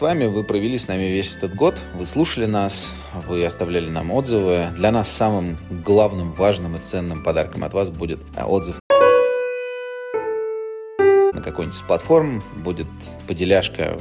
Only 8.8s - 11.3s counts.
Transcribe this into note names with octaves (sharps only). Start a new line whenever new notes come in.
C#5
B4
A4
G4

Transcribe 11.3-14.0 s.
на какой-нибудь из платформ, будет поделяшка